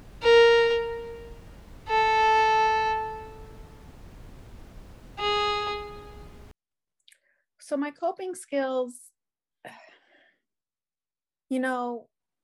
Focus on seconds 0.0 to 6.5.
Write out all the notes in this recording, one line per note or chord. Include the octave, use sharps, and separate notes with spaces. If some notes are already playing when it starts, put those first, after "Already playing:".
A#4
A4
G#4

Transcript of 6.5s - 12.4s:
so my coping skills, you know,